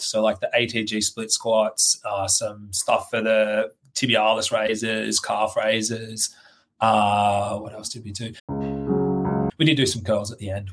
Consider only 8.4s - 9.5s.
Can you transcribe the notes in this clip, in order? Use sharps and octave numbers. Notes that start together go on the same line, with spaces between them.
C#2
C#3 F#3
C#2